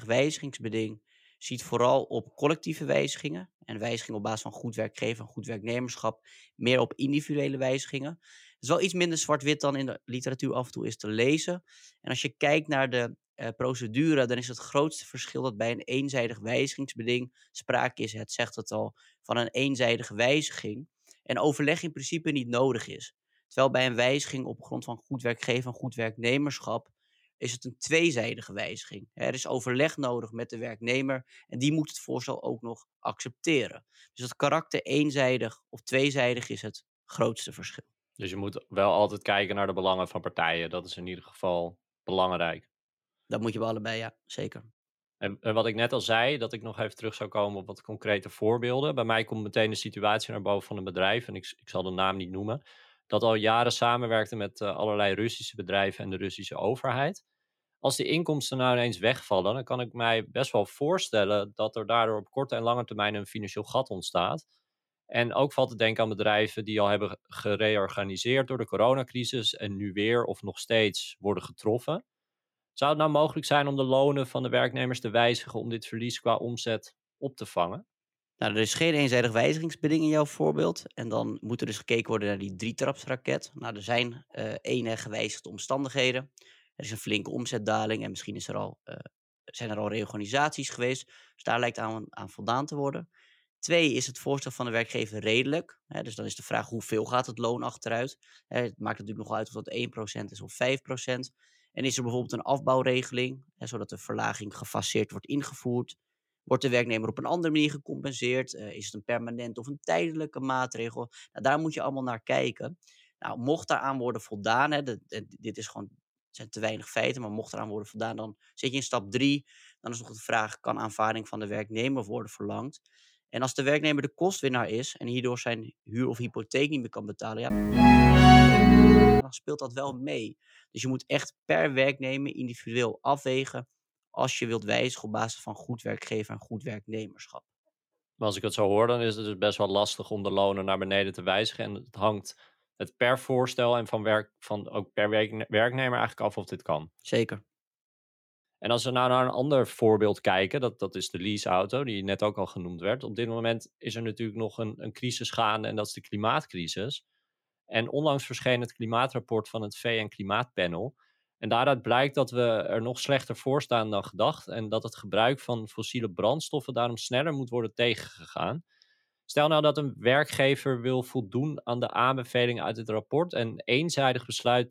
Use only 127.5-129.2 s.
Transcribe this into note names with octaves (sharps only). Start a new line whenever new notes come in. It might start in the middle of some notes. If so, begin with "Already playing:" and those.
Already playing: G#1 G#2
C#2 B2 F#3 E5 G#5
C#5 F#5
B1 B2 G#3 F#4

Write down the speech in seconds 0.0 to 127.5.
wijzigingsbeding ziet vooral op collectieve wijzigingen en wijzigingen op basis van goed werkgever en goed werknemerschap, meer op individuele wijzigingen. Het is wel iets minder zwart-wit dan in de literatuur af en toe is te lezen. En als je kijkt naar de uh, procedure, dan is het grootste verschil dat bij een eenzijdig wijzigingsbeding sprake is, het zegt het al, van een eenzijdige wijziging en overleg in principe niet nodig is. Terwijl bij een wijziging op grond van goed werkgever en goed werknemerschap is het een tweezijdige wijziging. Er is overleg nodig met de werknemer en die moet het voorstel ook nog accepteren. Dus het karakter eenzijdig of tweezijdig is het grootste verschil. Dus je moet wel altijd kijken naar de belangen van partijen. Dat is in ieder geval belangrijk. Dat moet je bij allebei, ja, zeker. En, en, wat ik net al zei, dat ik nog even terug zou komen op wat concrete voorbeelden. Bij mij komt meteen de situatie naar boven van een bedrijf, en ik, ik zal de naam niet noemen, dat al jaren samenwerkte met uh, allerlei Russische bedrijven en de Russische overheid. Als die inkomsten nou ineens wegvallen, dan kan ik mij best wel voorstellen dat er daardoor op korte en lange termijn een financieel gat ontstaat. En ook valt te denken aan bedrijven die al hebben gereorganiseerd door de coronacrisis en nu weer of nog steeds worden getroffen. Zou het nou mogelijk zijn om de lonen van de werknemers te wijzigen om dit verlies qua omzet op te vangen? Nou, er is geen eenzijdig wijzigingsbeding in jouw voorbeeld. En dan moet er dus gekeken worden naar die drietrapsraket. Nou, er zijn uh, ene gewijzigde omstandigheden. Er is een flinke omzetdaling en misschien is er al, uh, zijn er al reorganisaties geweest. Dus daar lijkt aan, aan voldaan te worden. Twee, is het voorstel van de werkgever redelijk? Dus dan is de vraag hoeveel gaat het loon achteruit? Hè, het maakt natuurlijk nog uit of dat 1% is of 5%. En is er bijvoorbeeld een afbouwregeling, zodat de verlaging gefaseerd wordt ingevoerd? Wordt de werknemer op een andere manier gecompenseerd? Uh, is het een permanent of een tijdelijke maatregel? Nou, daar moet je allemaal naar kijken. Nou, mocht daaraan worden voldaan, hè, dit is gewoon, zijn te weinig feiten, maar mocht eraan worden voldaan, dan zit je in stap drie. Dan is nog de vraag, kan aanvaarding van de werknemer worden verlangd? En als de werknemer de kostwinnaar is en hierdoor zijn huur of hypotheek niet meer kan betalen, ja,